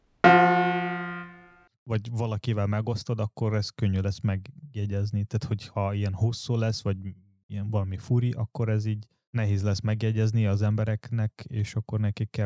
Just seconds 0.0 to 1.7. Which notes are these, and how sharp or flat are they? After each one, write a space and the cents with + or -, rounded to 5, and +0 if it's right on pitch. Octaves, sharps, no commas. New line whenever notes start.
F3 +0 F#4 -40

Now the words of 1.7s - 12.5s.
vagy valakivel megosztod, akkor ez könnyű lesz megjegyezni. Tehát, hogyha ilyen hosszú lesz, vagy ilyen valami furi, akkor ez így nehéz lesz megjegyezni az embereknek, és akkor nekik kell